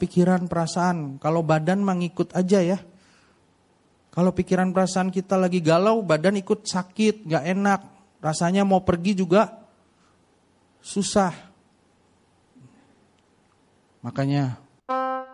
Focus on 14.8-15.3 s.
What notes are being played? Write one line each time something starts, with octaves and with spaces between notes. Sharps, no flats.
C4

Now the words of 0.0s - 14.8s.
pikiran, perasaan. Kalau badan mengikut aja ya. Kalau pikiran perasaan kita lagi galau, badan ikut sakit, gak enak. Rasanya mau pergi juga susah. Makanya